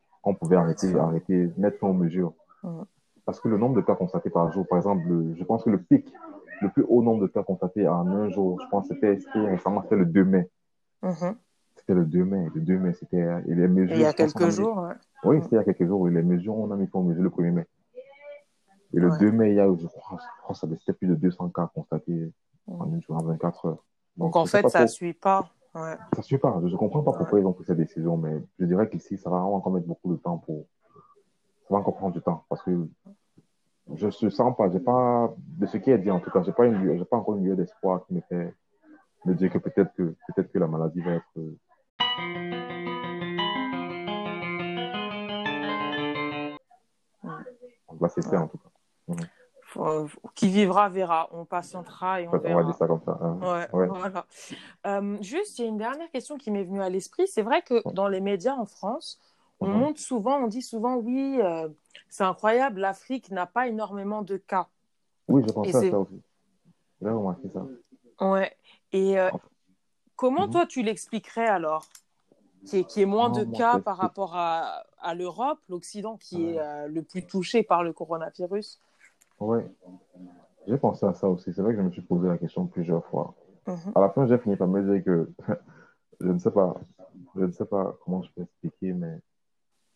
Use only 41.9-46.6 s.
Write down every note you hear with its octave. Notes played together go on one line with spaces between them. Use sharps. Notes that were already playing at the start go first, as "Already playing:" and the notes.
B3 B5
F3
F3
B3
F3
B3
F3
F3
G#3 B5
C4
F3
F3
G#3
F3
F3
F3
B3
G#3
G#3
G#3
D3 A5
G#3
C5
D3
A4
D3
D3 C5
D3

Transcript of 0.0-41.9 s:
qu'on pouvait arrêter, arrêter, mettre fin aux mesures. Parce que le nombre de cas constatés par jour, par exemple, le- je pense que le pic, le plus haut nombre de cas constatés en un jour, je pense que c'était récemment, c'était le 2 mai. Mhm. C'était le 2 mai. Le 2 mai, c'était, et les Et mesures, il y a quelques mis- jours, oui, c'était il y a quelques jours, et les mesures, on a mis fin aux mesures le 1er mai. Et le Ouais. 2 mai, il y a, je crois, je crois ça c'était plus de 200 cas constatés en une journée, en 24 heures. Donc, Donc, en je fait, ça trop, suit pas. Ouais. ça suit pas. Je ne comprends pas Ouais. pourquoi ils ont pris cette décision, mais je dirais qu'ici, ça va encore mettre beaucoup de temps pour, ça va encore prendre du temps parce que je ne sens pas, j'ai pas, de ce qui est dit en tout cas, j'ai pas une, lueur- j'ai pas encore une lueur d'espoir qui me fait me dire que peut-être que, peut-être que la maladie va être,